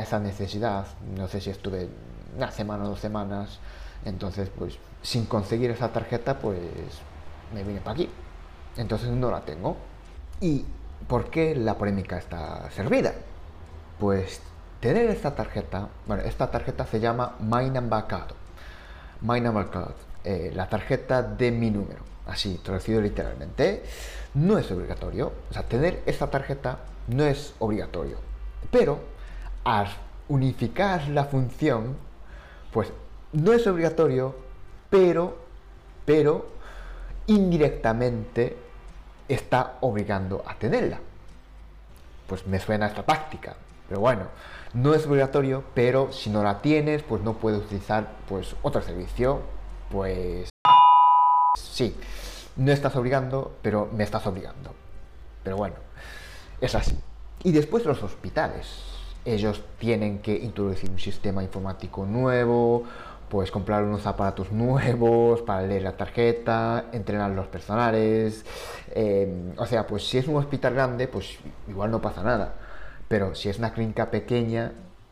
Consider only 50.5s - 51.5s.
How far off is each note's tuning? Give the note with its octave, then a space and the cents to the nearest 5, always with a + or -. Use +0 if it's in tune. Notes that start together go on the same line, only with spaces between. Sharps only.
G#5 +15 B5 +0 D#6 +10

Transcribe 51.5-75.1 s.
sí, no estás obligando, pero me estás obligando. Pero bueno, es así. Y después los hospitales. Ellos tienen que introducir un sistema informático nuevo, pues comprar unos aparatos nuevos para leer la tarjeta, entrenar los personales. Eh, o sea, pues si es un hospital grande, pues igual no pasa nada. Pero si es una clínica pequeña,